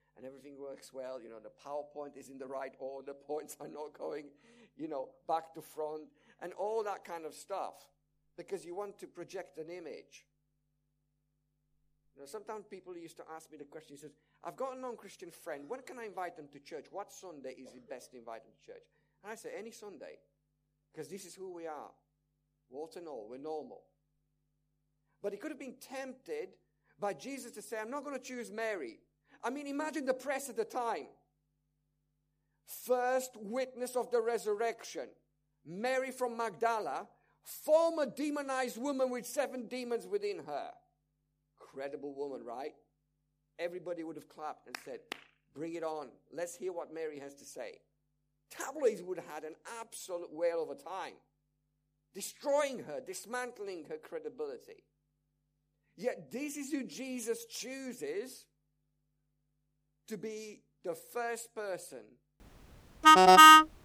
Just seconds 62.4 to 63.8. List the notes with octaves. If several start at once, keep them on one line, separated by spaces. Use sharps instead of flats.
D#4
F#3
F#3
D#4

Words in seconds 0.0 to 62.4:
and everything works well. You know, the PowerPoint is in the right order, points are not going, you know, back to front, and all that kind of stuff, because you want to project an image. You know, sometimes people used to ask me the question, he says, I've got a non-Christian friend. When can I invite them to church? What Sunday is it best to invite them to church? And I say, any Sunday. Because this is who we are. Walter and all, we're normal. But he could have been tempted by Jesus to say, I'm not going to choose Mary. I mean, imagine the press at the time. First witness of the resurrection, Mary from Magdala, former demonized woman with seven demons within her. Credible woman, right? Everybody would have clapped and said, Bring it on. Let's hear what Mary has to say. Tabloids would have had an absolute whale of a time, destroying her, dismantling her credibility. Yet, this is who Jesus chooses to be the first person